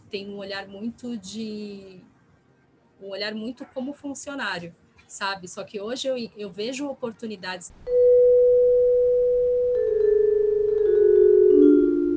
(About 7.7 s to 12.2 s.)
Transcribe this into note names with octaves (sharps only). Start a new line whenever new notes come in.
B4
A4
G#4
A4
A4
G#4
F#4
G#4
F#4
D4
F4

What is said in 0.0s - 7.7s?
tem um olhar muito de um olhar muito como funcionário, sabe? Só que hoje eu, eu vejo oportunidades